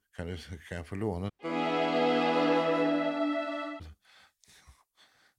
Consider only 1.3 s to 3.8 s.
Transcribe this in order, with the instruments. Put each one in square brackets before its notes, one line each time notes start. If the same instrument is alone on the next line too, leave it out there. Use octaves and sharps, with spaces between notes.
[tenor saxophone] E3 [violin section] B3 G#4 [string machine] D4 E5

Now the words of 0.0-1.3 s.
Kan, du, kan jag få låna?